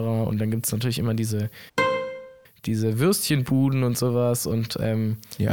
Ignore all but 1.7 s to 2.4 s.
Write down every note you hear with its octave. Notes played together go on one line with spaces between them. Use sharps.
C5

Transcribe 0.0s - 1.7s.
Und dann gibt es natürlich immer diese,